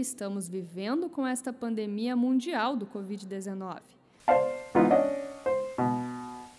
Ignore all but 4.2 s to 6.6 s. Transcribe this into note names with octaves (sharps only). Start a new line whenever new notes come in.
C5 D5 F5 A5
G#2 E3 B3 D#4 F4
C#4 D4 D5 D#5 F#5
C5
B2